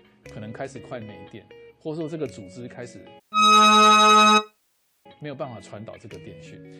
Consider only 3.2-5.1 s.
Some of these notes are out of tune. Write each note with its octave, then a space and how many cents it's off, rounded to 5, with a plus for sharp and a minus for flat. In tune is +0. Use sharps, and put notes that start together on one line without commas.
G#3 +45 D#6 +35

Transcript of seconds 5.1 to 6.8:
没有办法传导这个电讯，